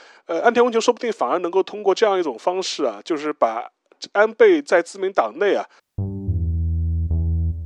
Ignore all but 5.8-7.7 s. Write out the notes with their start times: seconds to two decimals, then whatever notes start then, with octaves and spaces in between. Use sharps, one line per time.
5.98 G2
6.27 E2
7.10 E2